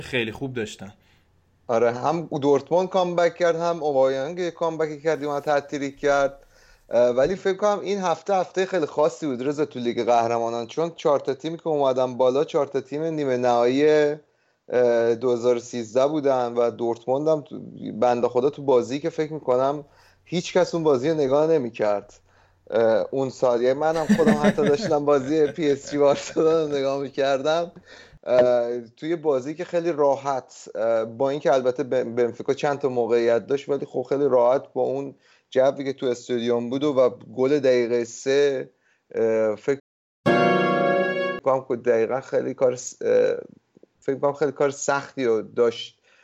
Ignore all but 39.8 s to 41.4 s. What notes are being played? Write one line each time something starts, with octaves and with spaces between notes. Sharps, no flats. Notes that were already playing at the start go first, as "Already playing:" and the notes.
D#3 F#3 G3 B3 F4 C#5 F5